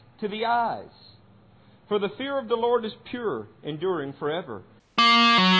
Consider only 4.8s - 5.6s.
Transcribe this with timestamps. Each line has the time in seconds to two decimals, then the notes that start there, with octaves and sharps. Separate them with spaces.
4.98 A#3
5.38 F#3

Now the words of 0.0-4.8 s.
to the eyes. For the fear of the Lord is pure, enduring forever.